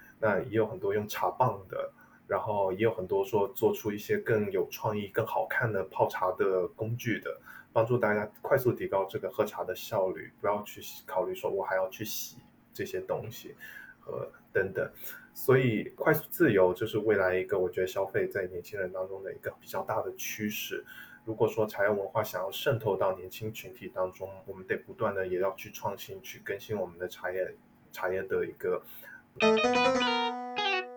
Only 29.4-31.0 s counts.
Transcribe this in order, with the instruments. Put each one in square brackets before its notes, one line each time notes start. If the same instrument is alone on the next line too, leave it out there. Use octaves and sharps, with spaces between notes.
[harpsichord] A3 [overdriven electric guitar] D#5
[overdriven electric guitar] D#5
[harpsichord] B3
[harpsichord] B3 [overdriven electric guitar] B4
[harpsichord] C4
B3
[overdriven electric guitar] B4
A#4
G#4
G4
F#4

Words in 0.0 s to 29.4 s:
那也有很多用茶棒的，然后也有很多说做出一些更有创意、更好看的泡茶的工具的，帮助大家快速提高这个喝茶的效率，不要去考虑说我还要去洗这些东西和等等。所以，快速自由就是未来一个我觉得消费在年轻人当中的一个比较大的趋势。如果说茶叶文化想要渗透到年轻群体当中，我们得不断的也要去创新、去更新我们的茶叶茶叶的一个